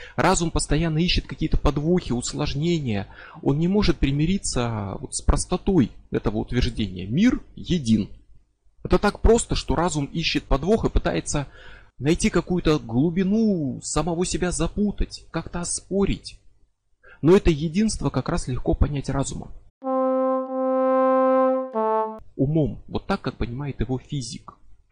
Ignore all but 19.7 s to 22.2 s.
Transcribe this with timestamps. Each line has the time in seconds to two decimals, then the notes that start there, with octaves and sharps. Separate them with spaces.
19.85 C4
20.49 C4
21.75 A3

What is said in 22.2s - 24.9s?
умом, вот так, как понимает его физик.